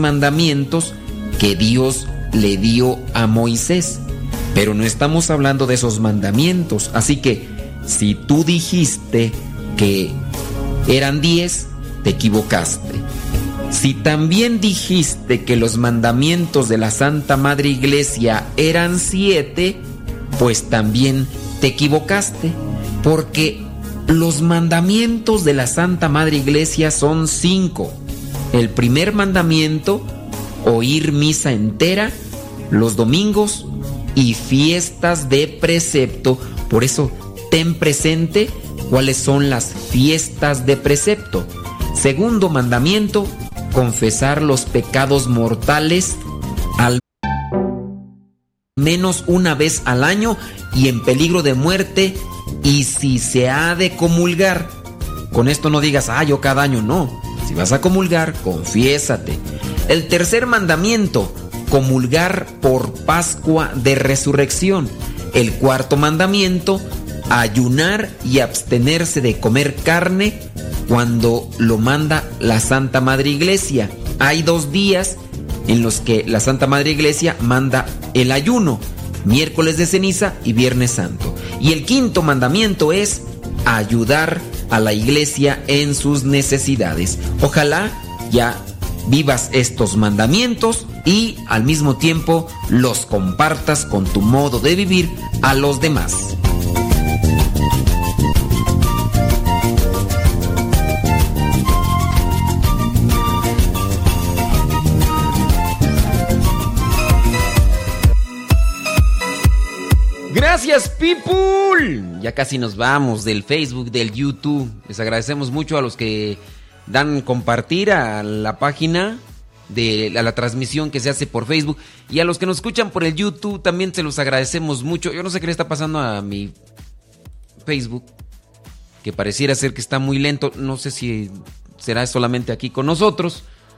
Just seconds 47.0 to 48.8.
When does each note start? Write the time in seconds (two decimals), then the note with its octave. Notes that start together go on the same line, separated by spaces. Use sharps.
47.23 C#2 G5 A5
47.52 B2 G3 B3